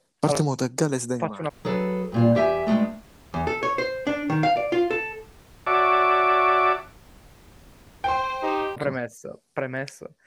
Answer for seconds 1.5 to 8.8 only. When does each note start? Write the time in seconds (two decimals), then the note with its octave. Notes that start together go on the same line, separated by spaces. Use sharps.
1.65 F#3 G#4 A4 B4
2.12 G2 A#2 F4
2.35 E2 G4 E5 F5 G#5
2.67 G2 F#3 G#3 A3
3.34 E2
3.47 A4
3.63 C#5
3.78 C5
4.07 D4
4.30 D#3
4.43 F5
4.57 D5
4.72 F4
4.91 A4
5.67 F#4 C#5 D5 E5 A5 D6
8.04 C5 G5 C6
8.43 D#4 G4